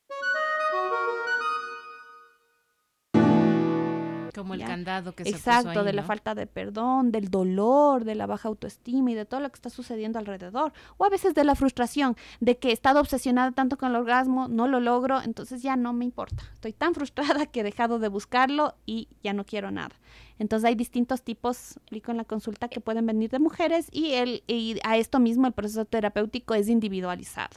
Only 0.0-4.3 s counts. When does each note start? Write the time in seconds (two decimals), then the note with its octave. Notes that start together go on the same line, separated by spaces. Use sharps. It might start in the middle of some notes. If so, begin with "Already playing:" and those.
0.10 C#5
0.22 F#6
0.34 D#5
0.59 D#6
0.73 F#4
0.91 A#4
1.07 A#4
1.27 F#6
1.41 D#6
3.14 B2 E3 A3 D4 F#4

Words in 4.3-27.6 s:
Como el candado que Exacto, se Exacto, de la falta de perdón, del dolor, de la baja autoestima y de todo lo que está sucediendo alrededor. O a veces de la frustración, de que he estado obsesionada tanto con el orgasmo, no lo logro, entonces ya no me importa. Estoy tan frustrada que he dejado de buscarlo y ya no quiero nada. Entonces hay distintos tipos, en la consulta, que pueden venir de mujeres y, el, y a esto mismo el proceso terapéutico es individualizado.